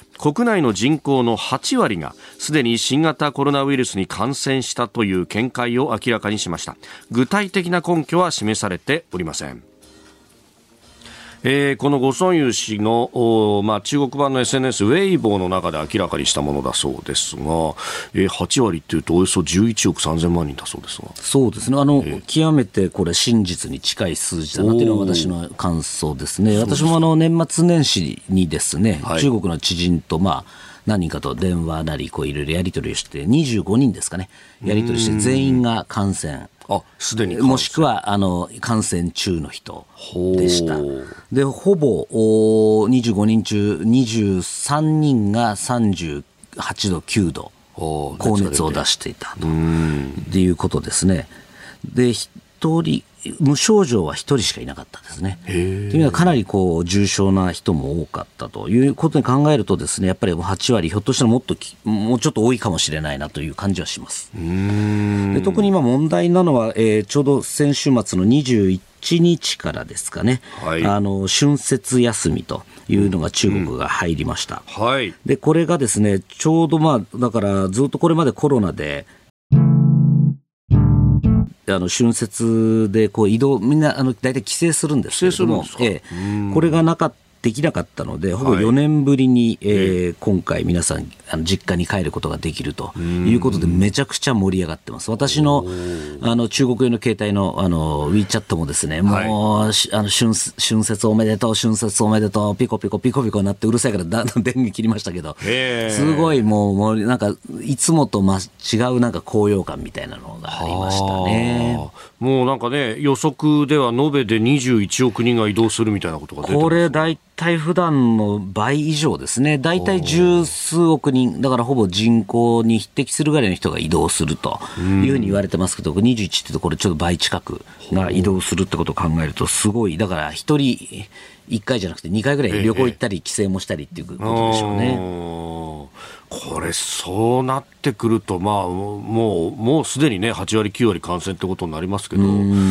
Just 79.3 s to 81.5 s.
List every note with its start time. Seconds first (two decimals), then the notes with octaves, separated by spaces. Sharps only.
79.52 C#3 E3 A3
80.71 C2 A2 D3 G3
81.23 D#1 A#1 A3